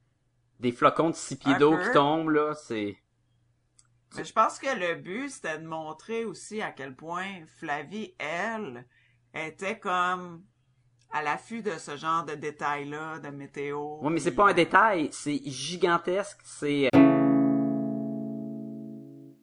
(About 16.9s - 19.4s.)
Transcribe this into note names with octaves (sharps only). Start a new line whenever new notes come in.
C#3 E3 A3